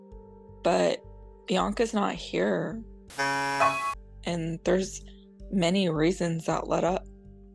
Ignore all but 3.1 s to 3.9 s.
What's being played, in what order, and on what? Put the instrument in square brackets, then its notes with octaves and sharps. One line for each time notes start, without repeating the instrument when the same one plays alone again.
[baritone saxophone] C#3
[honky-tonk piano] E5 G#5 C#6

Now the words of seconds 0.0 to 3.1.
but Bianca's not here